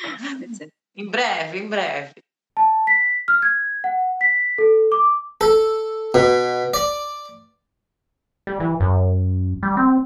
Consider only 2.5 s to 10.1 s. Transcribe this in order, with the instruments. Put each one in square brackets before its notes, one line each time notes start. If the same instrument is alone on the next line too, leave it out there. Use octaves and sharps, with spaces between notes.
[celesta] A5
B6
F6
G#6
F#5
B6
A4
D6
[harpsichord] A4
B2
D5
[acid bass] G3
E3
F#2
G3
C4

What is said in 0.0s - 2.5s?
em breve, em breve.